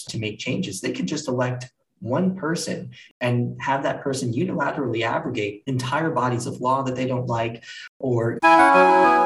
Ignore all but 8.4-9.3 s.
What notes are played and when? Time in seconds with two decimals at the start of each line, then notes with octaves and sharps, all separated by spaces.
8.43 E4 G#5
8.58 C#4 F#5
8.74 F#3 G#5
8.88 E4
9.04 B3